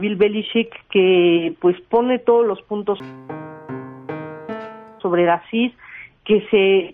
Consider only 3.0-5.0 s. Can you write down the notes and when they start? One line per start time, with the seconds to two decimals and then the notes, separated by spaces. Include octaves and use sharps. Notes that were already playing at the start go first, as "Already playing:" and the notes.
Already playing: C3
3.29 D#3
3.69 C3
4.09 D#3
4.49 A3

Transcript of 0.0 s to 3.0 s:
Bill Belichick que pues pone todos los puntos